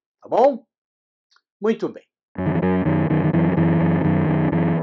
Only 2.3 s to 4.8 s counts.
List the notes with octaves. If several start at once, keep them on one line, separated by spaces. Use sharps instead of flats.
F#2
D#3
E3
F#2 F#3
F#2 D#3
F#2 D#3
D#3
F#2 E3
F#3
F#2 E3
F#2
E3
F#2 D#3
F#2
F#2 E3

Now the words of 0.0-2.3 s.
Tá bom? Muito bem.